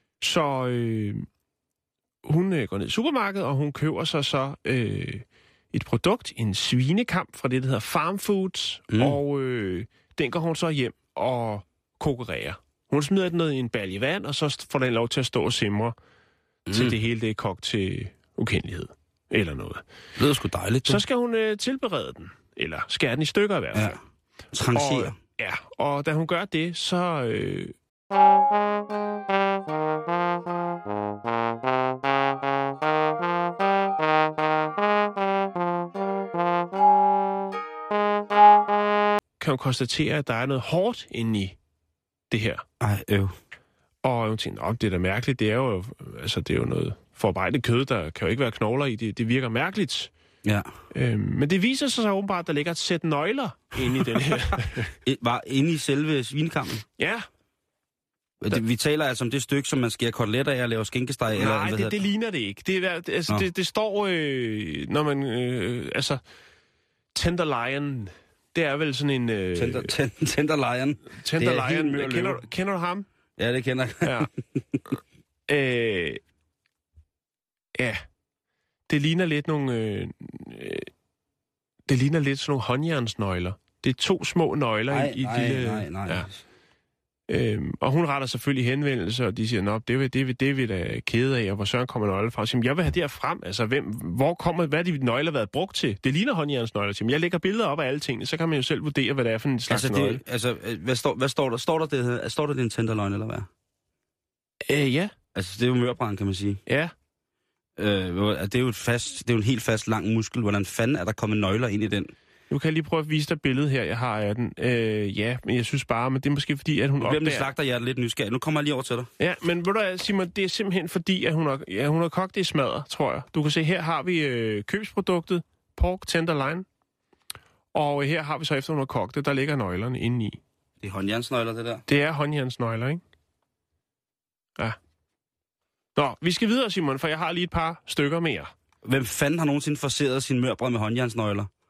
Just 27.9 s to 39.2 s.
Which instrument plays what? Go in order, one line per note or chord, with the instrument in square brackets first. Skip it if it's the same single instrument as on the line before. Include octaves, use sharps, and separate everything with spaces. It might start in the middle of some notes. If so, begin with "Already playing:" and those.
[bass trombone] G3 [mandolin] C#4 G#4 C#5
[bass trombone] G#3
[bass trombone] G#3 [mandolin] G4 C5 G5
[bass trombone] G3
[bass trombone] D#3 [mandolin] A#3 D#4 A#4
[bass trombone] F3
[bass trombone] F3 [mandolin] F4 G#4 C5 D#5
[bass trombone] G#2
[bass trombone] A#2 [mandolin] G#4 C5 F5
[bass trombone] C3
[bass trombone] C#3 [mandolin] C#4 G4 A#4 D#5
[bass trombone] C#3
[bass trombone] D#3 [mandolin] A#3 D#4 A#4 F5
[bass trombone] F3
[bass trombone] G3 [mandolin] G4 A#4 D#5 G5
[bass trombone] D#3
[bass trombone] D#3 [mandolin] A#3 F4 C5 G5
[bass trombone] G#3
[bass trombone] G3 [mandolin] C4 F4 A#4 C#5
[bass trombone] F3
[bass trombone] G3 [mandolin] A#3 F4 A#4 C#5
[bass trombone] F3
[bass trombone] G3 [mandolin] C#4 G#4 C5
[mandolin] D#4 A#4 D#5 G#5
[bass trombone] G#3
[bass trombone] G#3 [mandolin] A#3 C#4 G#4
[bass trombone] G#3